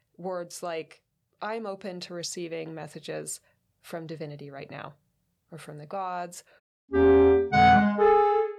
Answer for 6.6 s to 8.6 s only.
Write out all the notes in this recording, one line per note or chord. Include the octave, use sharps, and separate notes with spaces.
E2 A#3 C#4 G4
F2 B2 D3 E3 G#3 F#5
G#3
G#4 A4